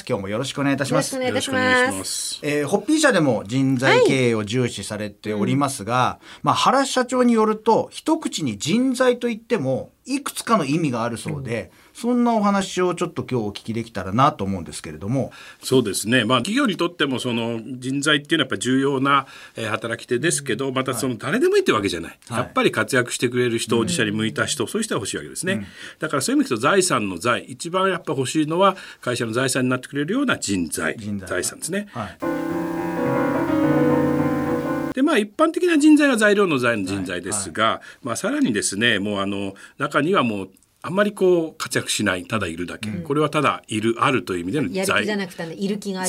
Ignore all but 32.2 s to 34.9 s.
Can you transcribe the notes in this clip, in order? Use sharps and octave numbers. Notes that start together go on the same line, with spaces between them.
E3 C4 D4
F2
F2
B3 C#4
C#3
C4 D4
F#2 D4 E4
C#4 D#4
D3 B3 C#4
D4
B3 C#4
F#2 C4
D3 C4
E3 B3 C#4
C4 D4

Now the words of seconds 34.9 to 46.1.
でまあ一般的な人材は材料の財の人材ですが、まあ、さらにですねもうあの中にはもうあんまりこう活躍しないただいるだけ、これはただいるあるという意味でのやる気財。じゃなくて、いる気がある。